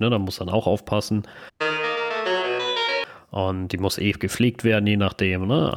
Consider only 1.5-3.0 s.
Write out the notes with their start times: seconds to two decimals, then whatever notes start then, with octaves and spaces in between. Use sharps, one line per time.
1.60 D#3
1.83 A#3
1.97 A#3
2.10 A3
2.26 F#3
2.43 B2
2.60 B4
2.76 A#4
2.89 C#4